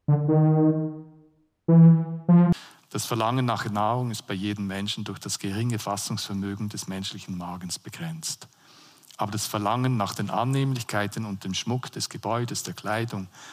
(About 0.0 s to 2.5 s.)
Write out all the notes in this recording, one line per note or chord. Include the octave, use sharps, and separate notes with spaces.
D3
D#3
E3
F3